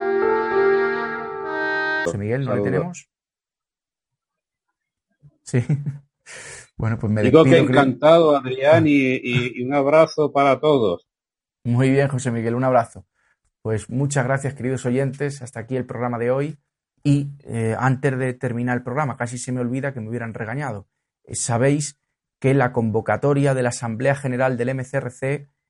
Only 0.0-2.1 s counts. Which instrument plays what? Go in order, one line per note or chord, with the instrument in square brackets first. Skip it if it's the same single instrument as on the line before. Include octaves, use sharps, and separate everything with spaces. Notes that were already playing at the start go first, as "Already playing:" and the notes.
Already playing: [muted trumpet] A#3 [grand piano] F4 G4
[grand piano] A4
G4
[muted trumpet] D#4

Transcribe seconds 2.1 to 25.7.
José Miguel, ¿no le tenemos? Sí. Bueno, pues me Digo que encantado, Adrián, y, un abrazo para todos. Muy bien, José Miguel, un abrazo. Pues muchas gracias, queridos oyentes. Hasta aquí el programa de hoy. Y eh, antes de terminar el programa, casi se me olvida que me hubieran regañado. Eh, sabéis que la convocatoria de la Asamblea General del MCRC